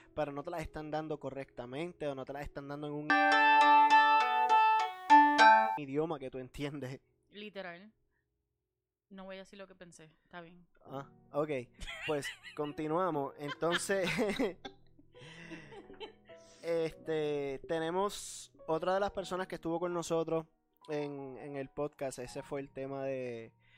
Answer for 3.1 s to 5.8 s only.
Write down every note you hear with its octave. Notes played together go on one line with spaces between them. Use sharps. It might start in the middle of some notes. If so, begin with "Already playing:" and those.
Already playing: D4 G5
A4
D4
A4
B3
A4
F#4
D4
A3 G5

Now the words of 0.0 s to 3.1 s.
pero no te las están dando correctamente o no te las están dando en un